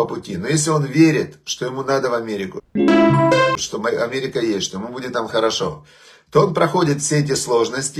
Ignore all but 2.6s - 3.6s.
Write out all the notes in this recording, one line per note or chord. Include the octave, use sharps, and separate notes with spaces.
G#3 C#4 F4
E4
C#3 B5
C5 F#6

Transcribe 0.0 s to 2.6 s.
пути. Но если он верит, что ему надо в Америку,